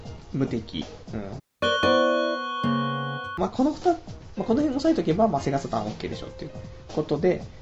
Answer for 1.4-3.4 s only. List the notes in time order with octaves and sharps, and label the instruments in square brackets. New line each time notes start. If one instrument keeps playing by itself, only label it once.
[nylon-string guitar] A#4 C5 D5 [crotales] C#6 F#6 G7
[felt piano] B3 B4 C5 [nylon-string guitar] E4 D5 [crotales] C#6
[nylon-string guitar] C#3 A#3